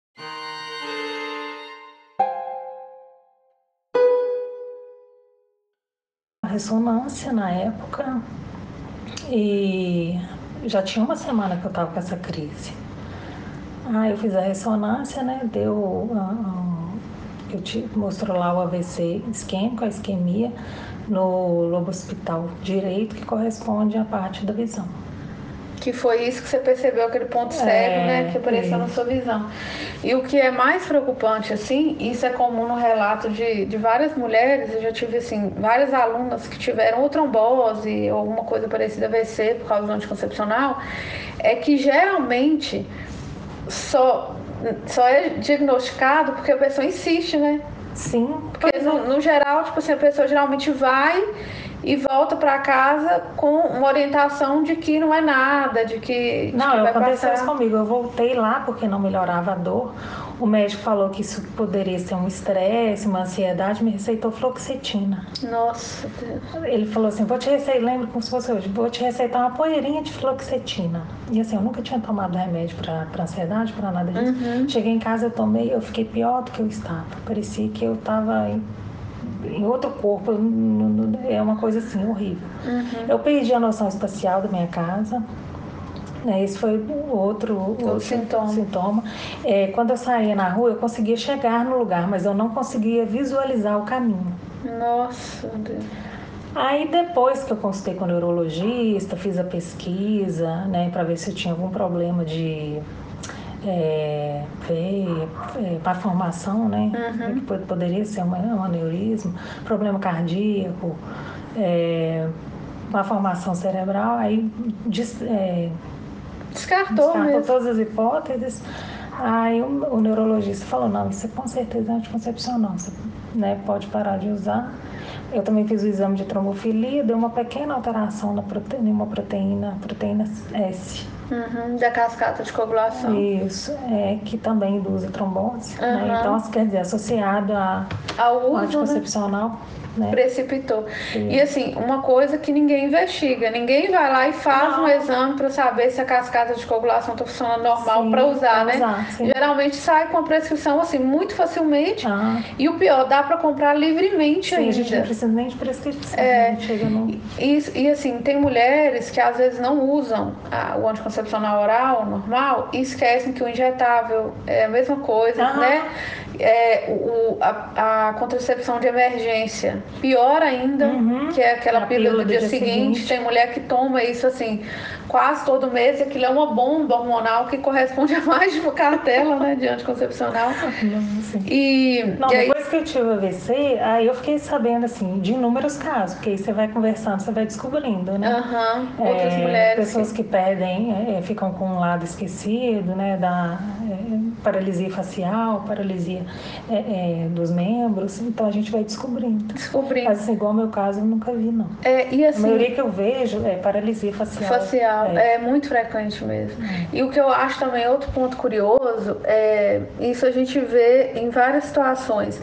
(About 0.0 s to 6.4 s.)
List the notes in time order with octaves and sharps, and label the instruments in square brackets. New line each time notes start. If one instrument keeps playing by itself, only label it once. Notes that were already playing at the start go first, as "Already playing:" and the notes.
[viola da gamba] D#3 [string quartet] A#4 F#6 G6 [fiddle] A#5 C6
[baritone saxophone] D4 [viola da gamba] G#4 A4 C5
[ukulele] C5 F5 G5 G#5
[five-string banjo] G#4 B4